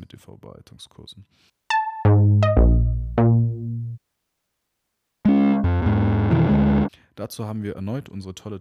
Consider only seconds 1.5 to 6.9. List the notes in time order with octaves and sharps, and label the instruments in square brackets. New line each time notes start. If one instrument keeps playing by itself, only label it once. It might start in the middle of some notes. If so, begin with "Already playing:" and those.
[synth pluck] A5
G#2
D#5
A#1
A#2
[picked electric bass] G#3 C#4
F2
E2 G#2
F2 B2 D#3 E3
D2 D3 G#3